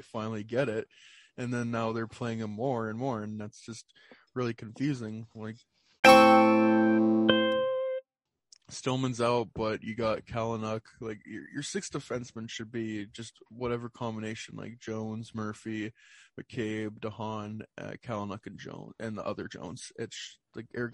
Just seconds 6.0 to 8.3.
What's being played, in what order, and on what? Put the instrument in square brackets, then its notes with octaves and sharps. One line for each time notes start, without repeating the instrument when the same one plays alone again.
[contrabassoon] A2 [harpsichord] C4 C#6 [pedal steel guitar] G5 A5 E6
[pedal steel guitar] C5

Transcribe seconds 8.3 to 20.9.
Stillman's out, but you got Kalynuk. Like your your sixth defenseman should be just whatever combination, like Jones, Murphy, McCabe, de Haan, uh, Kalynuk, and Jones, and the other Jones. It's like Erik